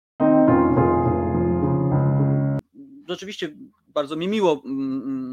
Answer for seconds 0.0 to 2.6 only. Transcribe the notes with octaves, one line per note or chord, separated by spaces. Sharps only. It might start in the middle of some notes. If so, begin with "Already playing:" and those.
D#3 C4 D#4
F1 C#4 F4
F1 F4 G#4
F1
F3
C#3
C#2
C#3